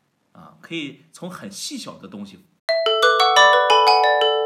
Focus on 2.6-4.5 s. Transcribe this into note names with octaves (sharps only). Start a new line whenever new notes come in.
E5
A4
B4 D6 F#6
F#5 C#6 E6
D5 B5 D6
B4
A4 G#5 B5
F#5 G#5
D5
A4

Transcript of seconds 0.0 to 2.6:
啊，可以从很细小的东西。